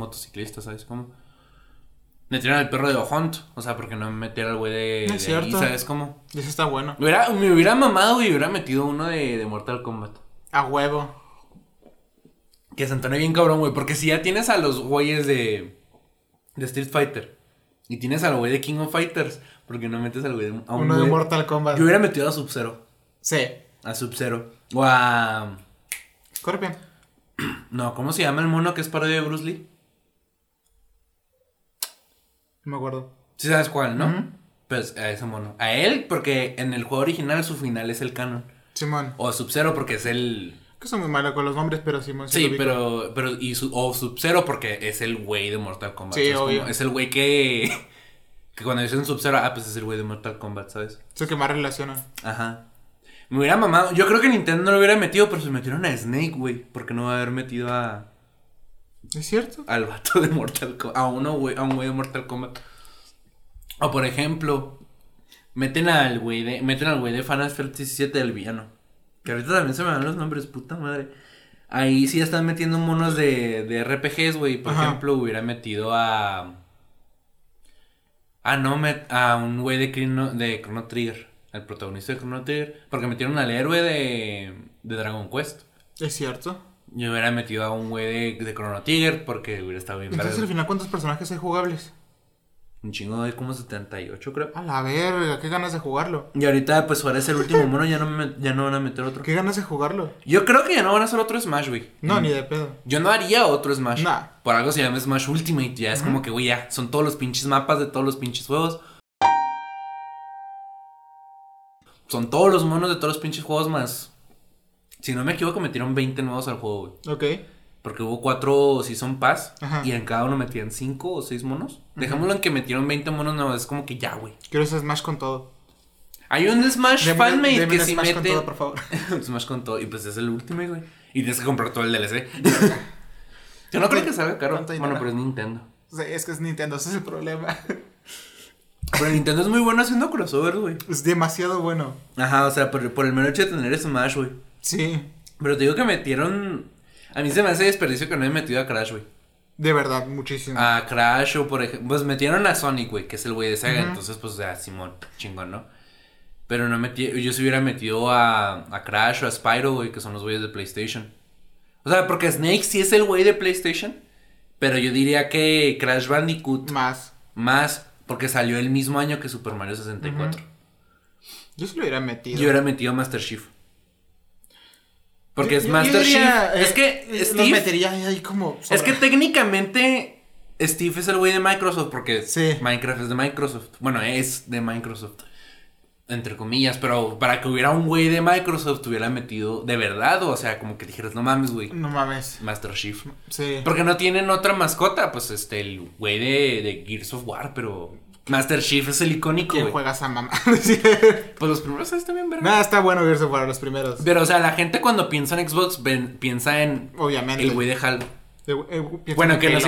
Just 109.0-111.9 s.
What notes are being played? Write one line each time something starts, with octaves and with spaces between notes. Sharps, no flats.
G5 A#5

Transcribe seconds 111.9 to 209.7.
Son todos los monos de todos los pinches juegos más. Si no me equivoco, metieron 20 nuevos al juego, güey. Ok. Porque hubo cuatro Season Pass. Ajá. Y en cada uno metían 5 o 6 monos. Dejémoslo en que metieron 20 monos nuevos. Es como que ya, güey. Quiero ese Smash con todo. Hay un Smash Deme- fanmate deme que un si Smash con mete. todo, por favor. Smash con todo. Y pues es el último, güey. Y tienes que comprar todo el DLC. Yo no creo que salga caro. ¿Cuánto Bueno, dinero? pero es Nintendo. O sea, es que es Nintendo, ese es el problema. Pero Nintendo es muy bueno haciendo crossover, güey. Es demasiado bueno. Ajá, o sea, por, por el mero hecho de tener Smash, güey. Sí, Pero te digo que metieron. A mí se me hace desperdicio que no he metido a Crash, güey. de verdad, muchísimo. A Crash o por ejemplo. Pues metieron a Sonic, güey, que es el güey de Sega. Ujú. Entonces, pues, ya, Simón, chingón, ¿no? Pero no metí. Yo se hubiera metido a, a Crash o a Spyro, güey, que son los güeyes de PlayStation. O sea, porque Snake sí es el güey de PlayStation. Pero yo diría que Crash Bandicoot Más. más. Porque salió el mismo año que Super Mario 64. Yo se lo hubiera metido. Yo hubiera metido Master Chief. Porque Yo- es Master diría, Chief. eh, es que eh, Los Steve. metería ahí como. Es que técnicamente Steve es el güey de Microsoft porque Sí. Minecraft es de Microsoft. Bueno, es de Microsoft. Entre comillas, pero para que hubiera un güey de Microsoft hubiera metido de verdad, o sea, como que dijeras, no mames, güey, No mames. Master Chief. Sí. Porque no tienen otra mascota, pues este, el güey de, de Gears of War, pero Master Chief es el icónico, ¿Quién juega esa mamá? Pues los primeros están bien, verga. Nada, está bueno Gears of War, los primeros. Pero, o sea, la gente cuando piensa en Xbox ven- piensa en Obviamente. el güey de Halo. Eh, eh, Bueno, en que no Halo.